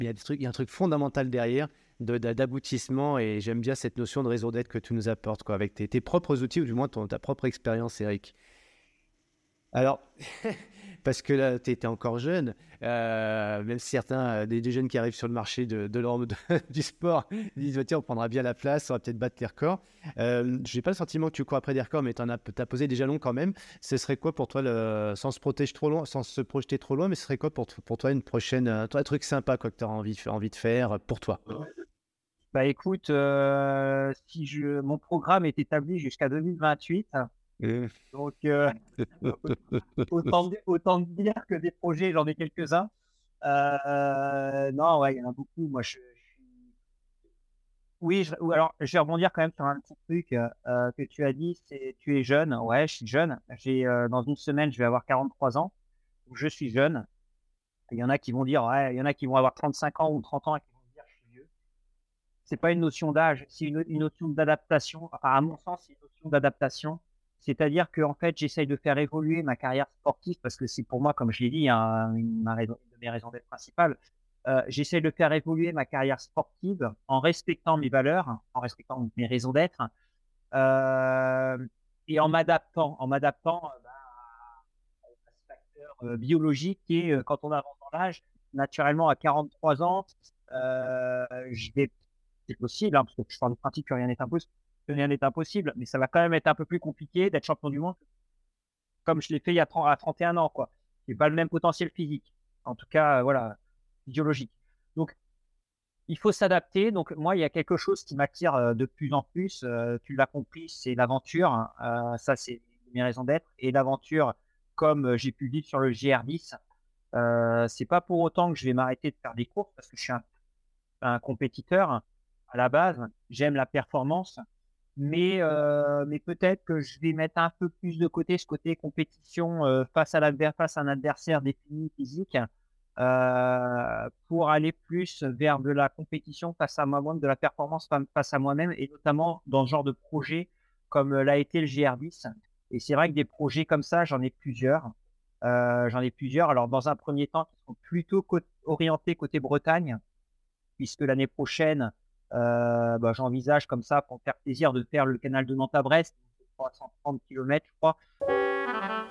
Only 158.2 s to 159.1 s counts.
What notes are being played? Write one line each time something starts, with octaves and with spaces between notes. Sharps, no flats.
C#5
C#4 G4 B4
B3
A3
G3
A3